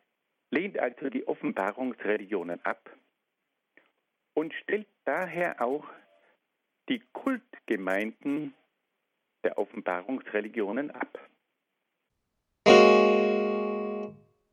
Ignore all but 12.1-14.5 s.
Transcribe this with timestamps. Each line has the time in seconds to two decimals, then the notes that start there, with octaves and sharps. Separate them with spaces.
12.66 G#3 A#3 C#4 F#4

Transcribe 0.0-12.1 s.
lehnt also die Offenbarungsreligionen ab und stellt daher auch die Kultgemeinden der Offenbarungsreligionen ab.